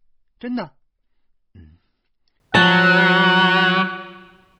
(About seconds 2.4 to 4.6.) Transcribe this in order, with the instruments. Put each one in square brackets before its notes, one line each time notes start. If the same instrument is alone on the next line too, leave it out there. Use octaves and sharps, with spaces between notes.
[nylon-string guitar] F3 A5 [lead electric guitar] F#3 [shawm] F#5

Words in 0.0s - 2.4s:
真的，嗯，